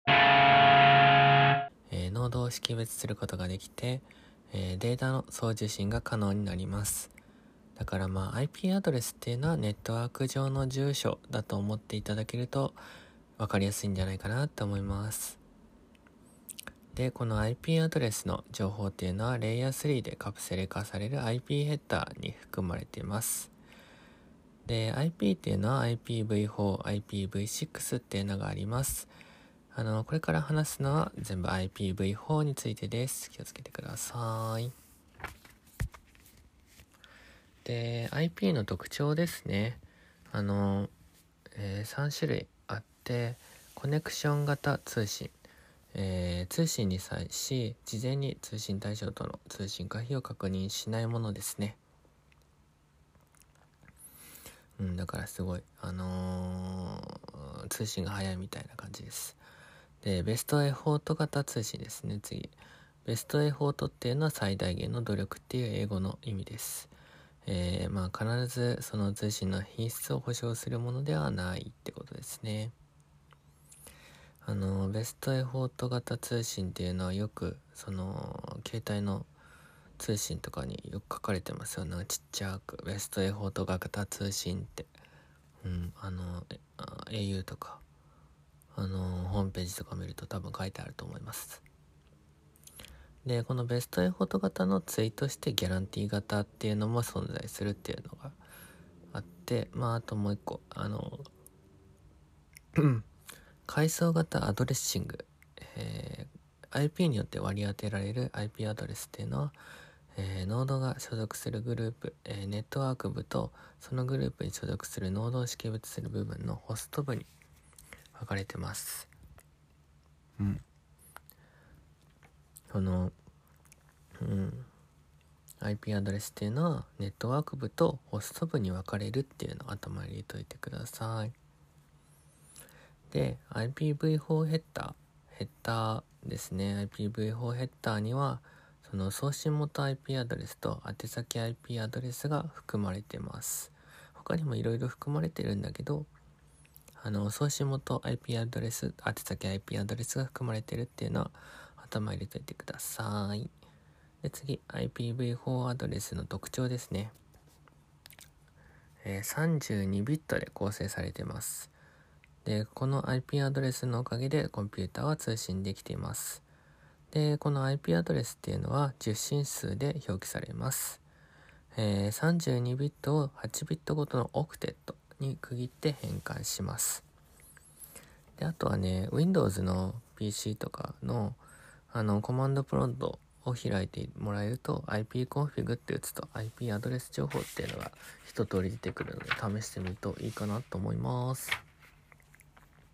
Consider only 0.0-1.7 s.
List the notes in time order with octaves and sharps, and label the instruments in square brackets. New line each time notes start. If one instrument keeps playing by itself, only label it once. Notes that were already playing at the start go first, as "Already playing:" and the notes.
[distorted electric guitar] C#3 A3 [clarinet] F5